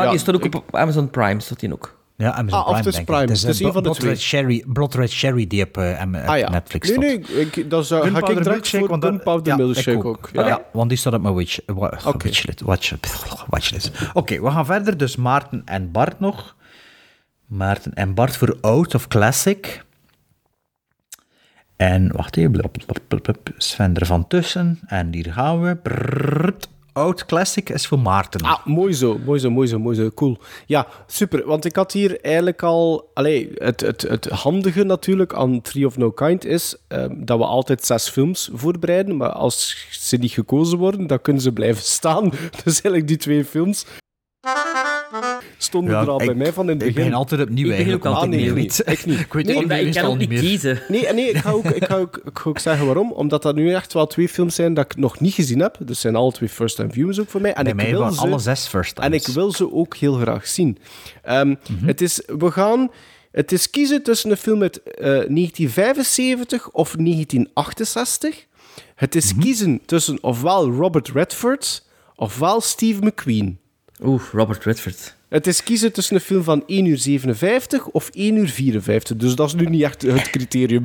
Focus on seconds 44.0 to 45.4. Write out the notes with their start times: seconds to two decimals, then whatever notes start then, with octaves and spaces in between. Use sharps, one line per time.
44.46 C4
44.55 D4
44.64 E4
44.74 C4
44.83 D4
45.13 A3
45.22 B3